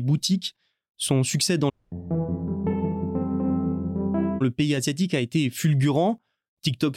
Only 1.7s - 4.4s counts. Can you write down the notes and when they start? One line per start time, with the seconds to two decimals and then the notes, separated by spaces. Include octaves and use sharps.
1.92 F2
2.11 E3
2.29 F2
2.48 G3
2.66 F2 A4
2.84 E3
3.03 F2
3.15 C4
3.22 G3
3.40 F2 C4
3.59 E3
3.78 F2
3.96 G3
4.14 E4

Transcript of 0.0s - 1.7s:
boutique son succès dans